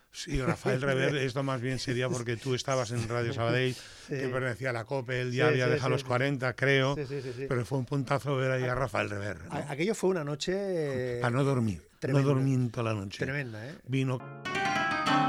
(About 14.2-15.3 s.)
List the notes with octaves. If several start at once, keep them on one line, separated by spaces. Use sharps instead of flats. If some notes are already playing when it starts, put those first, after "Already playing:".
Already playing: C#3 A3 F4
F#4
G4
F4
E4
D#4
D3 F#3 A3 C4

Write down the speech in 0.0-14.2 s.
Sí, Rafael Rever, esto más bien sería porque tú estabas en Radio Sabadell, que pertenecía a la COPE, él ya Sí, había sí, dejado los sí. 40, creo, Sí, sí, sí, sí. pero fue un puntazo ver ahí a Rafael Rever. ¿no? A- Aquello fue una noche... Para no dormir. Tremendo. No dormí en toda la noche. Tremenda, ¿eh? Vino